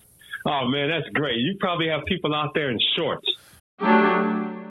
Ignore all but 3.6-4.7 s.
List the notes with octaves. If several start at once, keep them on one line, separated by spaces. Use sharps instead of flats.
F#3 A3 D4 G4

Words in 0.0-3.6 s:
Oh man, that's great. You probably have people out there in shorts.